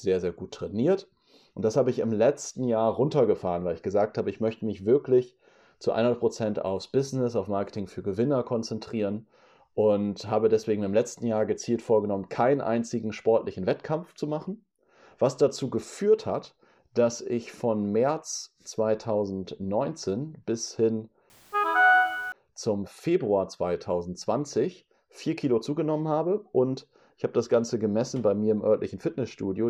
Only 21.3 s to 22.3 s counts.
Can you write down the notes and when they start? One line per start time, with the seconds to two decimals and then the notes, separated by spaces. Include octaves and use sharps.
21.54 G#4
21.64 E4
21.75 F#5